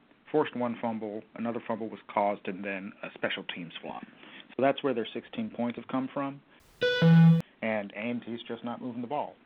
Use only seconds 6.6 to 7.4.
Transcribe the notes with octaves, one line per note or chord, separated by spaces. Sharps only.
B4
E3